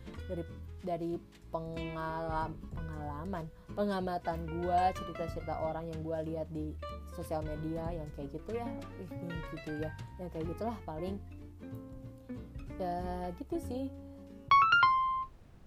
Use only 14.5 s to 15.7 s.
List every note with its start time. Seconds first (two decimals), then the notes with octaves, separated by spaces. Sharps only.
14.51 C#6
14.62 E6
14.72 F6
14.83 C6